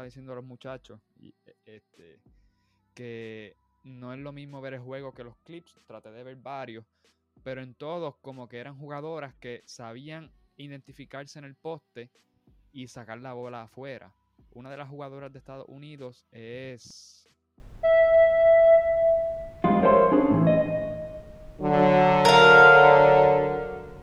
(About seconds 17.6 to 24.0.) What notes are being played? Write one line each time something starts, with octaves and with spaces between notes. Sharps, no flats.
E5
F2 G3 G#3 F4
A#4 C5 C#5 E5 F#5 C6
C#4 D4 G#4
A2 E3
D#5
D3 F#3
A#4 F5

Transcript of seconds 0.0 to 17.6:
diciendo a los muchachos, e, este, que no es lo mismo ver el juego que los clips, traté de ver varios, pero en todos como que eran jugadoras que sabían identificarse en el poste y sacar la bola afuera. Una de las jugadoras de Estados Unidos es,